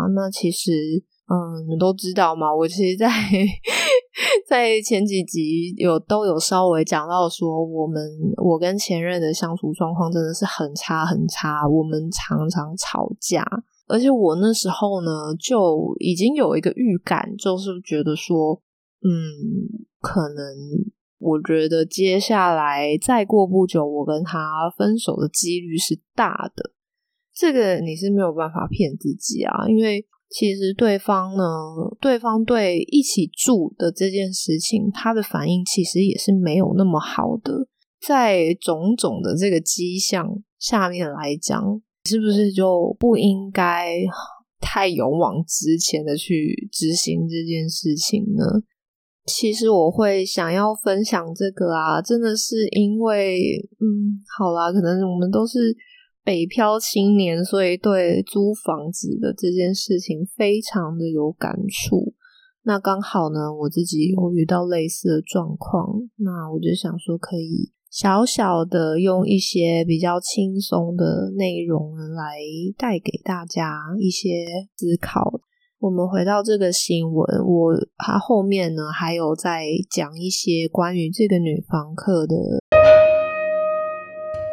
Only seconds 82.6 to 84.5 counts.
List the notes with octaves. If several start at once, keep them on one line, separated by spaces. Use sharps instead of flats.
D#5